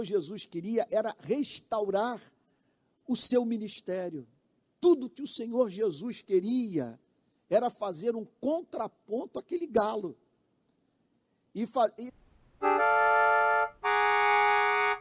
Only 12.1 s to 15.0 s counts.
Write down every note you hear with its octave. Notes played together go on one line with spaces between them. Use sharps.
D4 G4 G#4 E6
A4 D5 F5
G#4 F#5 G#5 A#5 C#6 D6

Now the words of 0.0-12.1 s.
Jesus queria era restaurar o seu ministério. Tudo que o Senhor Jesus queria era fazer um contraponto àquele galo e, e